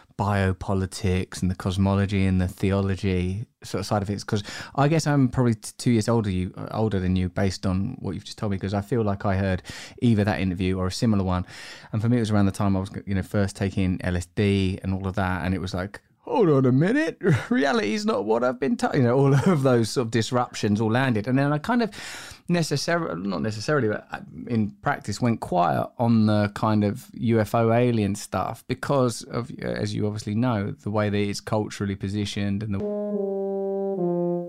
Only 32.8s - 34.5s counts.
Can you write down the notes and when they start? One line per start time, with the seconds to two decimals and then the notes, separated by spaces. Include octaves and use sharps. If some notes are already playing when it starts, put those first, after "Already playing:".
Already playing: G#3
33.14 G3
33.98 F3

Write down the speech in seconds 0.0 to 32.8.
biopolitics and the cosmology and the theology sort of side of things? Because I guess I'm probably two years older you older than you based on what you've just told me. Because I feel like I heard either that interview or a similar one, and for me it was around the time I was you know first taking LSD and all of that, and it was like hold on a minute, reality is not what I've been told. You know, all of those sort of disruptions all landed. And then I kind of necessarily, not necessarily, but uh, in practice went quiet on the kind of UFO alien stuff because of, as you obviously know, the way that it's culturally positioned and the